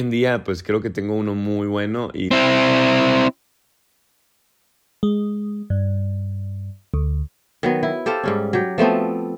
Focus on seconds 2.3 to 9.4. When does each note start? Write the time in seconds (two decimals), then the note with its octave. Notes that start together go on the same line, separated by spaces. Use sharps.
2.31 C4 E4
5.03 G#3
5.70 G2
6.94 D2
7.63 D#3 F#3 B3
7.83 E4
8.06 G4 A4 C5 F5
8.23 G#2 G3 C#4
8.53 F#3 G4
8.78 F3 A3 B3 C4